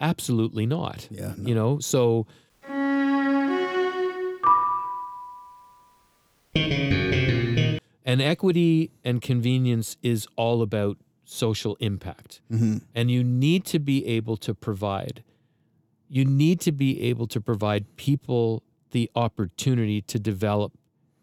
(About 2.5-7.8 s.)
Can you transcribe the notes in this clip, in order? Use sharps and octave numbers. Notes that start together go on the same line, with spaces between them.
C#4
F#4
B5 D6
D#3
C#3
F#2
C3
A#2
D#3